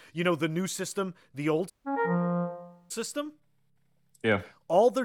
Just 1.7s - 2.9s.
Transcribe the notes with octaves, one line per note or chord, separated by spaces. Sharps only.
C#4
A#4
F3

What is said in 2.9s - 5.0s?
system. Yeah. All they're